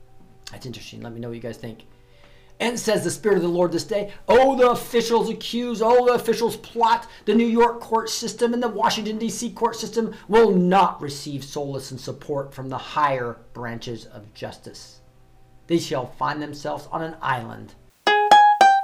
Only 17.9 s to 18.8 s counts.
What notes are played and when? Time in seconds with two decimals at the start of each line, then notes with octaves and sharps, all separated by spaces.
18.07 G#4
18.31 G#5
18.61 G5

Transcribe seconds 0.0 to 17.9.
That's interesting. Let me know what you guys think. And says the Spirit of the Lord this day, Oh, the officials accuse, oh, the officials plot. The New York court system and the Washington, D.C. court system will not receive solace and support from the higher branches of justice. They shall find themselves on an island,